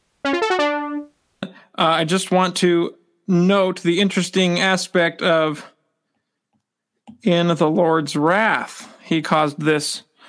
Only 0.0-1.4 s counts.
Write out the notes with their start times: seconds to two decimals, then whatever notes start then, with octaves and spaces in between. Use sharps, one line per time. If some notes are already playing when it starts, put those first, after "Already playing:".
0.25 C#4
0.33 F4
0.42 A4
0.50 F#4
0.59 D4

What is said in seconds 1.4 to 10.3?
uh, I just want to note the interesting aspect of in the Lord's wrath, he caused this